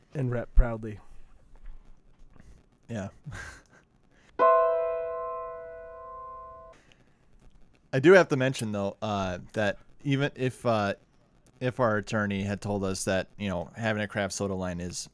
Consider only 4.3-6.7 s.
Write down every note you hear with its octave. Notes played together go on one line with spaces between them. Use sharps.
B4 C5 E5